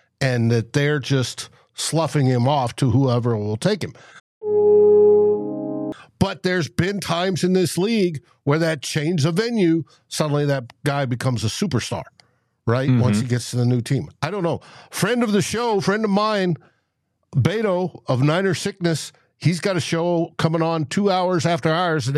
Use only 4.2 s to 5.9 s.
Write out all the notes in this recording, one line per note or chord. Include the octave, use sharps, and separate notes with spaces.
G#2 F3 G#3 G#4
C#3 G#3 C4 D#4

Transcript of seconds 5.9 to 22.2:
But there's been times in this league where that change of venue, suddenly that guy becomes a superstar, right? Mm-hmm. Once he gets to the new team. I don't know. Friend of the show, friend of mine, Beto of Niner Sickness, he's got a show coming on two hours after ours at